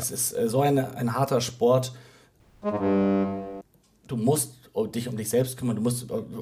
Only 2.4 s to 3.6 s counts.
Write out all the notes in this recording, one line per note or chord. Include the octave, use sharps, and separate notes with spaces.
G#3
G#2
G2